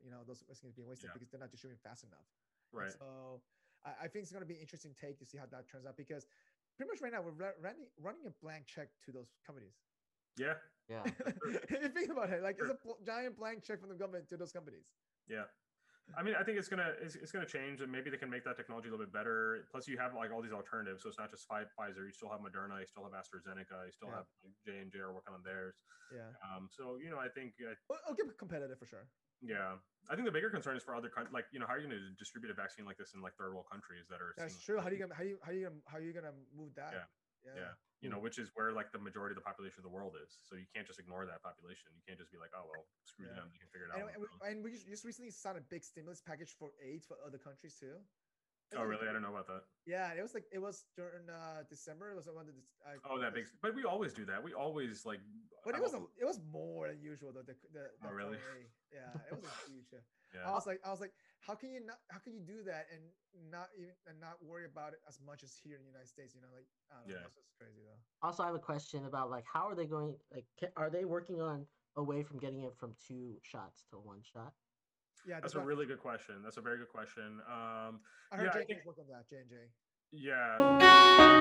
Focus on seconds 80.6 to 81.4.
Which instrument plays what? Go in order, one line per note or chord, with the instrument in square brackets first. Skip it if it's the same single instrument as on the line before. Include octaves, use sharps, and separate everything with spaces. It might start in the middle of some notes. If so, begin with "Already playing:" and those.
Already playing: [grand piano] C#4
[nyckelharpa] F#4
[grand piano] D#4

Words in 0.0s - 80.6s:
You know, those vaccines being wasted Yeah. because they're not distributing fast enough. And right So I, I think it's going to be an interesting take to see how that turns out because pretty much right now we're running running a blank check to those companies. Yeah Yeah, if you think about it, like it's a bl- giant blank check from the government to those companies. Yeah. I mean, I think it's gonna it's, it's gonna change, and maybe they can make that technology a little bit better. Plus, you have like all these alternatives, so it's not just Pfi- Pfizer. You still have Moderna, you still have AstraZeneca, you still Yeah. have J and J are working on theirs. Yeah, Um, so you know, I think uh, Well, it'll get competitive for sure. yeah, I think the bigger concern is for other countries. Like you know, how are you going to distribute a vaccine like this in like third world countries that are That's seeing- true. How do you gonna how you how you gonna how you gonna move that? Yeah. yeah you know which is where like the majority of the population of the world is so you can't just ignore that population you can't just be like oh well screw Yeah. them they can figure it out and, we, and we just- just recently signed a big stimulus package for AIDS for other countries too. Oh really i don't know about that Yeah, it was like it was during uh December. It was one of the. Uh, oh that big but we always do that we always like But it was a, it was more than usual though. The the, the Oh, really? 4A. Yeah, it was a huge. Yeah. yeah I was like, I was like, how can you not? How can you do that and not even and not worry about it as much as here in the United States? You know, like I don't know. Yeah. That's just crazy though. Also, I have a question about like how are they going? Like, ca- are they working on a way from getting it from two shots to one shot? Yeah, That's what- a really good question. That's a very good question. Um, I heard yeah, I J and think- J's working on that. J and J. yeah.